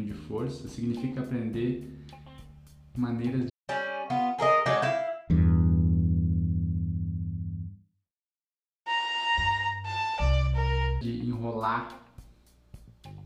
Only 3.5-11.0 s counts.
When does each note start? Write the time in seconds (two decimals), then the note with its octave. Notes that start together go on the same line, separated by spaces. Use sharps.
3.69 G3 C#4
4.10 B3 F4
4.39 G#4 A#4 B4 D#5
4.66 F#3 G#3 D4 D#4
4.82 E4 F5
5.30 E2 G2
8.88 A#5
9.38 G2
9.86 A5
10.20 C2 D5
10.55 A#4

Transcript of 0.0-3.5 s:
de força significa aprender maneiras